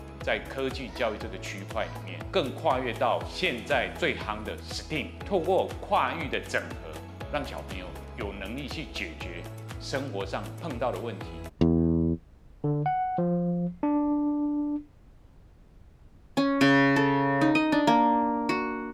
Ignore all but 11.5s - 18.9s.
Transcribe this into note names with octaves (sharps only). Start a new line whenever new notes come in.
E2
D3
F#5
F3
D4
C#4
C#3
A4
D#4
D#5
D4
A#3
F#4